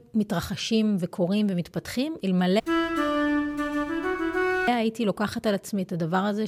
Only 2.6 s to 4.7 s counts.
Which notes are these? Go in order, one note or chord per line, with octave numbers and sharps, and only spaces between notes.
E4
D4
D4
D4
E4
F#4
E4
F#4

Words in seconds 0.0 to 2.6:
מתרחשים וקורים ומתפתחים, אלמלא